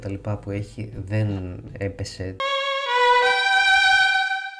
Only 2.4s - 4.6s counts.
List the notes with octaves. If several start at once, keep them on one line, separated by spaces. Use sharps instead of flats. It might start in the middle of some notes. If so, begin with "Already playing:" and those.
Already playing: C#5
B4
G5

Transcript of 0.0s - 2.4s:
τα λοιπά που έχει δεν έπεσε